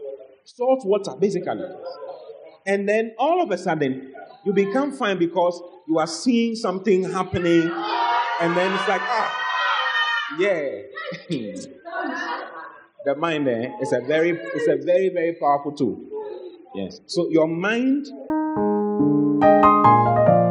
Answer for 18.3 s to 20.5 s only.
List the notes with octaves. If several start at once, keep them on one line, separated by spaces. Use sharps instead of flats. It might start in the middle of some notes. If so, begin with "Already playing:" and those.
Already playing: D#4
G#3
D3
G#3 D#5 G5
C6 D#6
A#2 G#5 C6
F5
D#5
F3 D5 F5